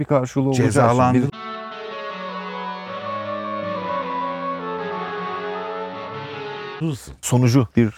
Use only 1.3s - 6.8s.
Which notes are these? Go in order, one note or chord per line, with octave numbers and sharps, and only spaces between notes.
A3 F#4
F#4
G#3 A4
G#3 C#5
F#3 D5
C#5
B4
F#4
G#4
B4
D5
G#2 C#5
D5
C#5
D5
C#5
F#2 D5
B4
F2
C#5
B4
C#5
C#5
A4
F#2 G#4
F#2 F#4
F2
G#4
F#2 F#4
G#4
A4
G#4
A4
G#2 C#5
A4
C#3
D3 A4
G#3 G#4
F#3